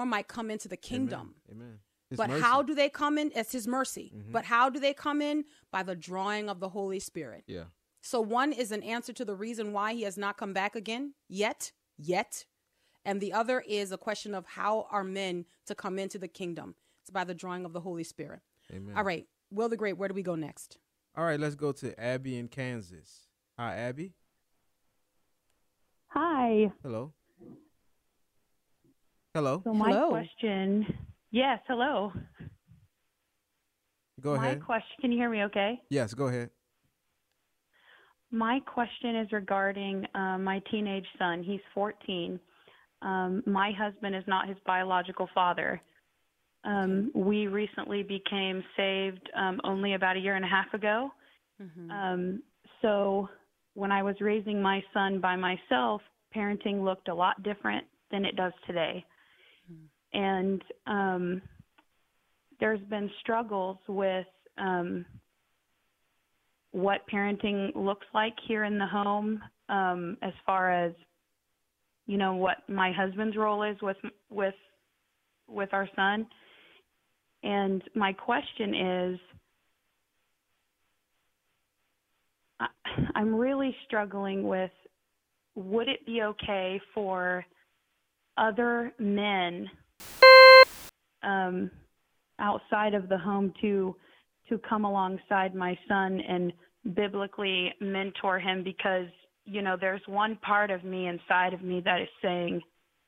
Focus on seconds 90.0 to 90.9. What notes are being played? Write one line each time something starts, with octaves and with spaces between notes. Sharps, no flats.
C5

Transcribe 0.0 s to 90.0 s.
might come into the kingdom. Amen. but mercy. how do they come in? It's His mercy. Mm-hmm. But how do they come in? By the drawing of the Holy Spirit. Yeah. So one is an answer to the reason why He has not come back again yet, yet, and the other is a question of how are men to come into the kingdom. It's by the drawing of the Holy Spirit. Amen. All right, Wil the Great. Where do we go next? All right, let's go to Abby in Kansas. Hi, Abby. Hi. Hello. Hello. So my hello. question, yes, hello. Go my ahead. My question, can you hear me okay? Yes, go ahead. My question is regarding uh, my teenage son. He's 14. Um, my husband is not his biological father. Um, we recently became saved um, only about a year and a half ago. Mm-hmm. Um, so when I was raising my son by myself, parenting looked a lot different than it does today. Mm-hmm. And um, there's been struggles with um, what parenting looks like here in the home, um, as far as you know what my husband's role is with with with our son. And my question is I'm really struggling with would it be okay for other men